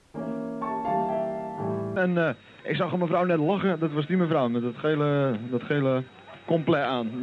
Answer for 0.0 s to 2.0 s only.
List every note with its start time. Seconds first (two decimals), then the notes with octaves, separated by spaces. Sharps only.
0.14 E3 A#3 C#4
0.61 A5 C#6
0.85 E3 G3 A#3 F5 A5
1.09 E5 G5
1.58 A2 E3 G3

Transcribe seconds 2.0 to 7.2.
En eh, ik zag een mevrouw net lachen. Dat was die mevrouw met dat gele, dat gele complet aan.